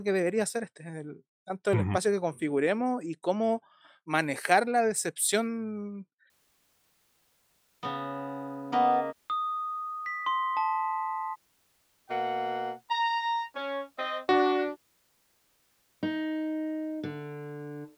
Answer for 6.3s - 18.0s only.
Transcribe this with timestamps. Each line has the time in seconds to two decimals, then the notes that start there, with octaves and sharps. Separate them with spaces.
7.83 C#3 B3
8.72 A#3 B3 B4 D#5
9.30 D#6
10.06 B6
10.26 C6
10.57 A5
12.10 B2 A#3 F#5
12.90 A#5
13.55 C#4
13.98 C4 D#5
14.29 D4 F#4
16.03 D#4
17.03 D3